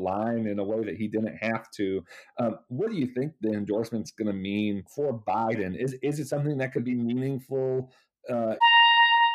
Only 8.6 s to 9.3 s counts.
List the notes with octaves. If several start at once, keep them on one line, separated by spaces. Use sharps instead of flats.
A#5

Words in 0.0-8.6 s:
line in a way that he didn't have to. Um, what do you think the endorsement's going to mean for Biden? Is is it something that could be meaningful? Uh,